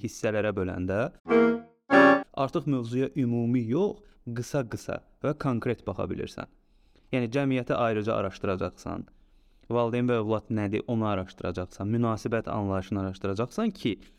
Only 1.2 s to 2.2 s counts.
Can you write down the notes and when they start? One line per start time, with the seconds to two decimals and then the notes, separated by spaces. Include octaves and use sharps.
1.28 E2 E3 A#3
1.91 F2 C#3 G3 C#4